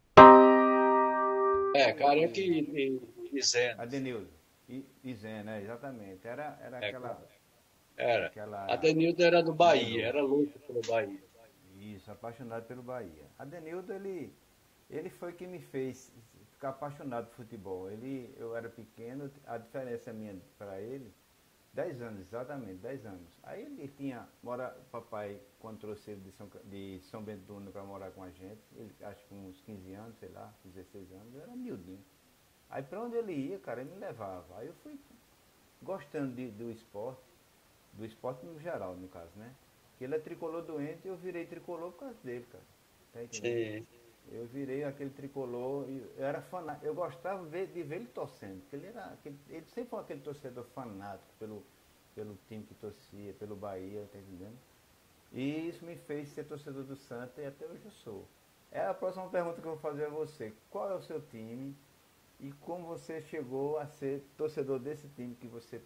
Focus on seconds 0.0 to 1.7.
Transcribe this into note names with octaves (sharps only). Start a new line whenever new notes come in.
C4 G4 D#5 A#5